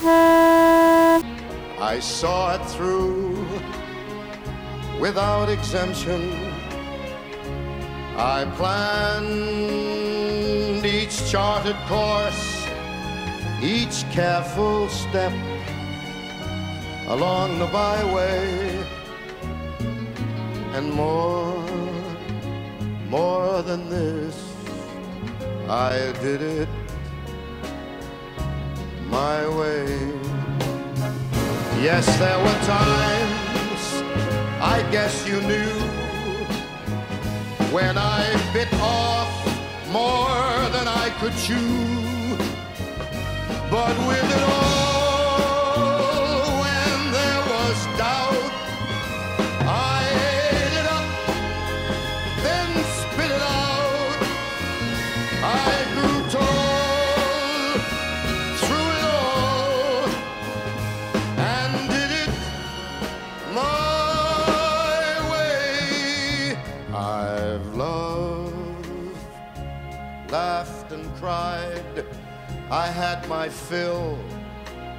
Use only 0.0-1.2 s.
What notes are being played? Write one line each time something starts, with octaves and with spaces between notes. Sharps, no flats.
E4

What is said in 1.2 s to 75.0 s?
I saw it through without exemption. I planned each charted course, each careful step along the byway, and more, more than this, I did it my way. Yes, there were times, I guess you knew, when I bit off more than I could chew. But with it all, I had my fill,